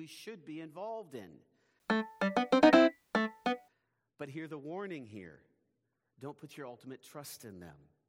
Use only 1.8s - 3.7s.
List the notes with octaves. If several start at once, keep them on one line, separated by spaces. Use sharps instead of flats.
A3
G3
B3
C4
B3 D#4
C4 E4
A3
B3